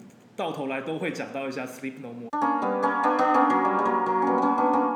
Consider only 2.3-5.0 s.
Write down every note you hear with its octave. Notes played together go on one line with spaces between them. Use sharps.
D4
A#3 C#4
G3 B3
A#3 C#4
B3 D4
B3 D4
A#3 C#4
F#3 A#3
G3
G3
F#3 A#3
F#3 A#3
G3 B3 C#4
A#3 B3 C#4
B3 D4
A#3 C#4